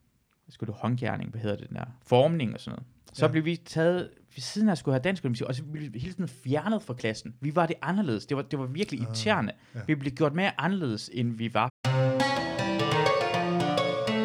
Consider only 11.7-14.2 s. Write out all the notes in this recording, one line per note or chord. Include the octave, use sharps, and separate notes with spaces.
C3
C#4
E2
G3
D3
D#3
C#5
F4
F3
D3
C#5
A3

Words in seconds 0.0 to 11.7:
hvad skulle du, håndgærning, hvad hedder det, den der, formning og sådan noget. Så Ja. blev vi taget ved siden af at skulle have dansk og så blev vi hele tiden fjernet fra klassen. Vi var det anderledes. Det var, det var virkelig irriterende. ja. Vi blev gjort mere anderledes, end vi var.